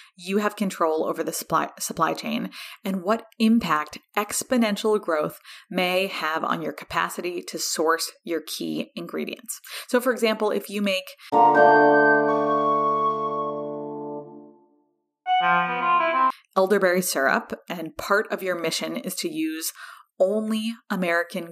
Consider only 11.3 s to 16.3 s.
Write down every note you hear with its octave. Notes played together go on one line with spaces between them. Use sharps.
D3 A#3 F4 A#5
A3 D4 G6
C#6
F#5
F3
B3
F4
E4
C4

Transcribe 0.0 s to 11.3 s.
you have control over the supply, supply chain and what impact exponential growth may have on your capacity to source your key ingredients. So, for example, if you make